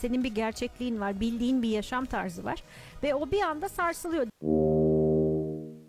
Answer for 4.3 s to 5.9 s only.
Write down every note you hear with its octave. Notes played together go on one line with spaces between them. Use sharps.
D#2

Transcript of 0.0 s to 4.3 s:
Senin bir gerçekliğin var. Bildiğin bir yaşam tarzı var. Ve o bir anda sarsılıyor.